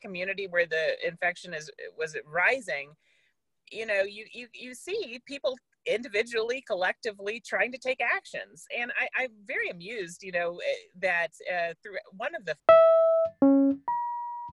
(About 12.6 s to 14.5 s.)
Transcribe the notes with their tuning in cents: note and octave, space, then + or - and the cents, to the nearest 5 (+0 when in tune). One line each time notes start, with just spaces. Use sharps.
E5 -10
C#4 -15
A#5 +45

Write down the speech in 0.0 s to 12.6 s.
community where the infection is was rising, you know you you you see people individually, collectively trying to take actions. And I, am very amused, you know, eh, that uh, through one of the